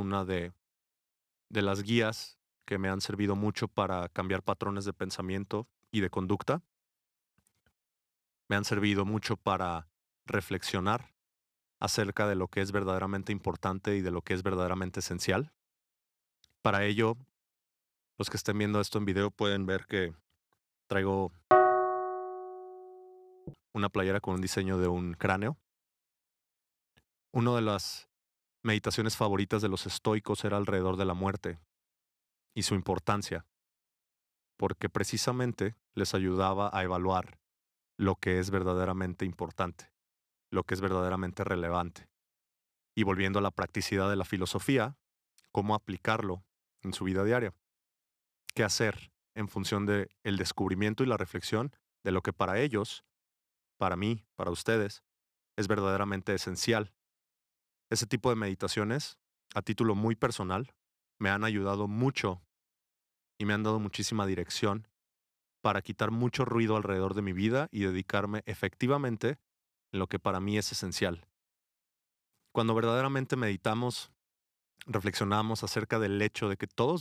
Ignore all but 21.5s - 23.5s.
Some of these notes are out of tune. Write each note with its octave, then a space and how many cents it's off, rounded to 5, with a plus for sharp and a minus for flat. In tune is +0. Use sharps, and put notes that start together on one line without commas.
F#4 +0 D#5 +15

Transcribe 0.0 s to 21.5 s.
una de, de las guías que me han servido mucho para cambiar patrones de pensamiento y de conducta. Me han servido mucho para reflexionar acerca de lo que es verdaderamente importante y de lo que es verdaderamente esencial. Para ello, los que estén viendo esto en video pueden ver que traigo